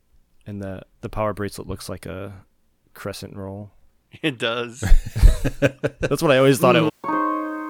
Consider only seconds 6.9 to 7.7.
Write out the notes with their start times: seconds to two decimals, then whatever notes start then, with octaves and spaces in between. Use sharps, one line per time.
7.04 C#5
7.08 D#4
7.12 C5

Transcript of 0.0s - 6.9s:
And the the power bracelet looks like a crescent roll. it does. That's what I always thought it Mhm.